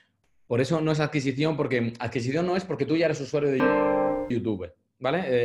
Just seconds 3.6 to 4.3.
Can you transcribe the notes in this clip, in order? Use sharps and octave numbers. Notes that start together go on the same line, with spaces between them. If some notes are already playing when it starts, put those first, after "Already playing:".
Already playing: D3 G3 C4 A#4 C5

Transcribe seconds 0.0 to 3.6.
Por eso no es adquisición, porque adquisición no es porque tú ya eres usuario de